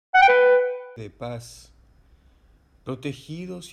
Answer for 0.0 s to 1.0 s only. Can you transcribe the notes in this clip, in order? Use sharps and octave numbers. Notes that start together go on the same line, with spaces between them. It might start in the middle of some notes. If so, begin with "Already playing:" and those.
F#5
G5
B4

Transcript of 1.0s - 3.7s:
de paz, protegidos